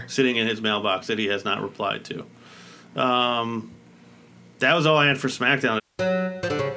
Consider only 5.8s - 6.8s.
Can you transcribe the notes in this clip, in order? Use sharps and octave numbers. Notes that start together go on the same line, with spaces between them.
F#3
F3
D3
C#3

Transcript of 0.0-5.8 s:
sitting in his mailbox that he has not replied to. Um, that was all I had for SmackDown.